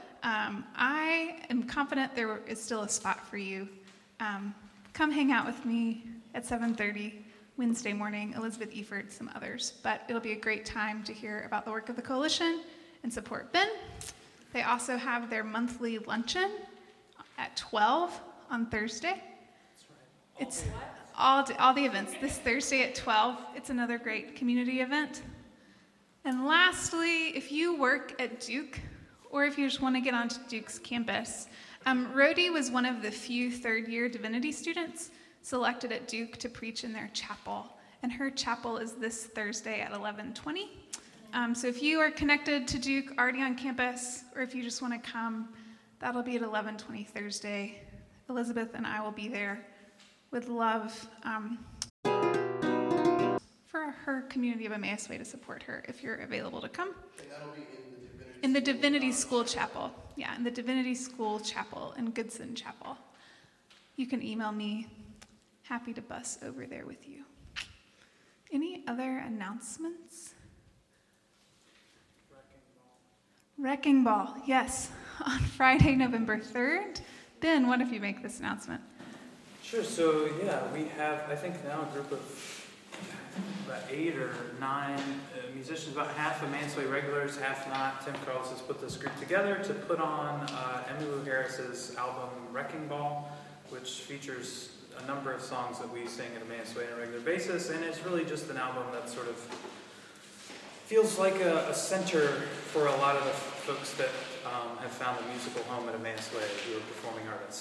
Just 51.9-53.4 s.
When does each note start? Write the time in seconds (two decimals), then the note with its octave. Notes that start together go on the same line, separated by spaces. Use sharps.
52.05 B2 G3 B3 G#4
52.22 F4
52.34 G4
52.62 B2 G3 B3 D#4
52.91 F4
52.97 D#4
53.05 F4
53.19 B2 G3 B3 G4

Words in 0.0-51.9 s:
um, I am confident there is still a spot for you. Um, come hang out with me at 7:30 Wednesday morning. Elizabeth Eford, some others, but it'll be a great time to hear about the work of the coalition and support Ben. They also have their monthly luncheon at 12 on Thursday. It's all, all the events this Thursday at 12. It's another great community event. And lastly, if you work at Duke or if you just want to get onto Duke's campus, um, Rhodey was one of the few third year divinity students selected at Duke to preach in their chapel. And her chapel is this Thursday at 1120. Um, so if you are connected to Duke already on campus, or if you just want to come, that'll be at 1120 Thursday. Elizabeth and I will be there with love um,